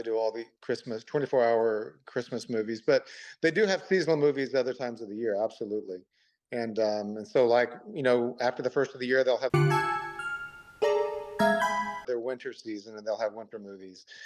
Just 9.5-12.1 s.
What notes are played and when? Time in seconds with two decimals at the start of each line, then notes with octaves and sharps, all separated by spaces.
9.54 D3 F4 G4 D6 F#6 C#7
9.70 G#5 A5 E6 G#6 C#7
10.19 F6
10.82 G#4 A4 D5 A#5
11.39 G#3 E5 F5 A#5 G#6
11.60 G#5 B5 G6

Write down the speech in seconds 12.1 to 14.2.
their winter season and they'll have winter movies.